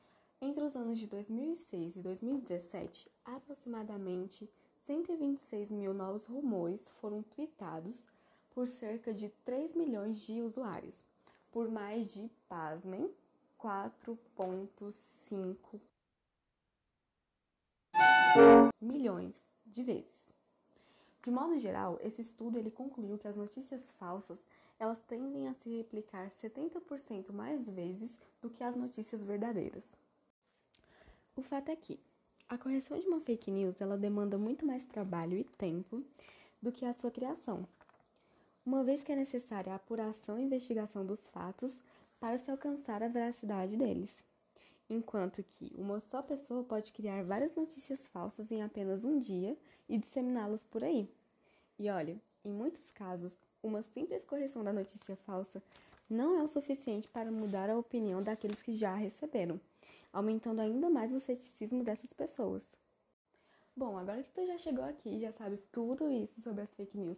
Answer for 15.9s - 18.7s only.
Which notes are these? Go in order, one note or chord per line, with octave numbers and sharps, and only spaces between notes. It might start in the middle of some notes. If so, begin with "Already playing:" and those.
F#5 A5
C#3 A#3